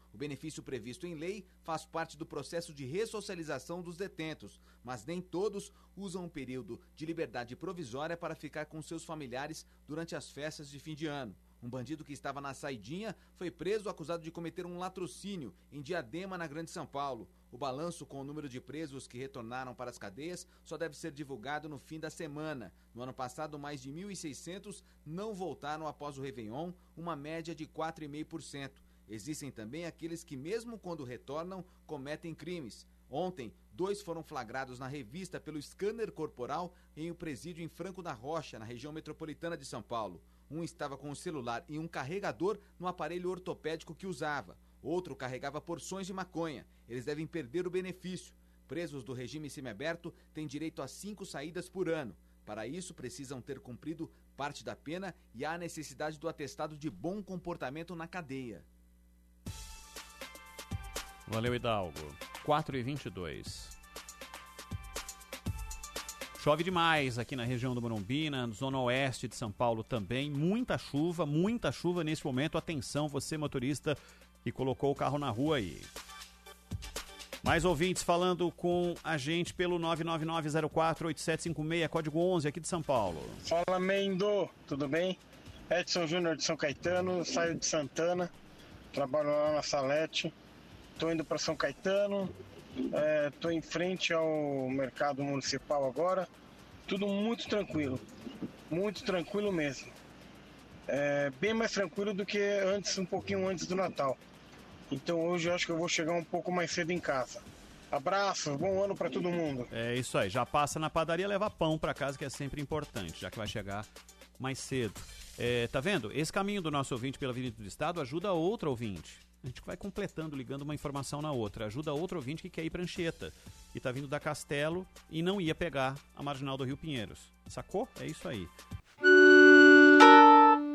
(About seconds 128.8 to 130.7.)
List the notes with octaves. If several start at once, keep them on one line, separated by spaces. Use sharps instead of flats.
D4 F#4 F#6
A4 A#4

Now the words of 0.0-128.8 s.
O benefício previsto em lei faz parte do processo de ressocialização dos detentos, mas nem todos usam um período de liberdade provisória para ficar com seus familiares durante as festas de fim de ano. Um bandido que estava na saidinha foi preso acusado de cometer um latrocínio em Diadema, na Grande São Paulo. O balanço com o número de presos que retornaram para as cadeias só deve ser divulgado no fim da semana. No ano passado, mais de 1.600 não voltaram após o Réveillon, uma média de 4,5%. Existem também aqueles que, mesmo quando retornam, cometem crimes. Ontem, dois foram flagrados na revista pelo scanner corporal em um presídio em Franco da Rocha, na região metropolitana de São Paulo. Um estava com o celular e um carregador no aparelho ortopédico que usava. Outro carregava porções de maconha. Eles devem perder o benefício. Presos do regime semiaberto têm direito a cinco saídas por ano. Para isso, precisam ter cumprido parte da pena e há necessidade do atestado de bom comportamento na cadeia. Valeu, Hidalgo. 4 e 22 Chove demais aqui na região do Morumbi, na zona oeste de São Paulo também. Muita chuva, muita chuva nesse momento. Atenção, você motorista que colocou o carro na rua aí. Mais ouvintes falando com a gente pelo 999048756, código 11 aqui de São Paulo. Fala, Mendo, tudo bem? Edson Júnior de São Caetano, saio de Santana, trabalho lá na Salete, tô indo para São Caetano, Estou é, em frente ao mercado municipal agora. Tudo muito tranquilo. Muito tranquilo mesmo. É, bem mais tranquilo do que antes, um pouquinho antes do Natal. Então hoje eu acho que eu vou chegar um pouco mais cedo em casa. Abraço, bom ano para todo mundo. É isso aí. Já passa na padaria, leva pão para casa, que é sempre importante, já que vai chegar mais cedo. É, tá vendo? Esse caminho do nosso ouvinte pela Avenida do Estado ajuda outro ouvinte. A gente vai completando, ligando uma informação na outra. Ajuda outro ouvinte que quer ir para Anchieta e está vindo da Castelo e não ia pegar a marginal do Rio Pinheiros. Sacou? É isso aí.